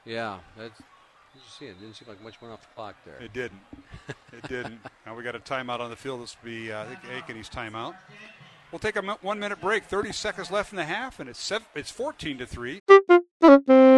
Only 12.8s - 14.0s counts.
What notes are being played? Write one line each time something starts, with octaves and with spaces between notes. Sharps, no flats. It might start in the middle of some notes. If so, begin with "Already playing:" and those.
G4
F4
E4
C#4
C4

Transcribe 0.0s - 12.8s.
Yeah, that's. Did you see it? Didn't seem like much went off the clock there. It didn't. It didn't. Now we got a timeout on the field. This will be, uh, I think, timeout. We'll take a one minute break. 30 seconds left in the half, and it's it's 14 to 3.